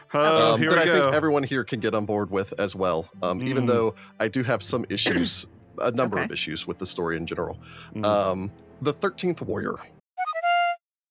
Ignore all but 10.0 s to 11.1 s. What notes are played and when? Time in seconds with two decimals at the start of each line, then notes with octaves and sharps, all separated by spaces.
10.18 F#5
10.26 D#6
10.34 E5
10.42 F5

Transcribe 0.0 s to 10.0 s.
Oh, um, here that I go. think everyone here can get on board with as well. Um, Even Mm. though I do have some issues, a number of issues with the story in general. Mm. Um, the Thirteenth Warrior.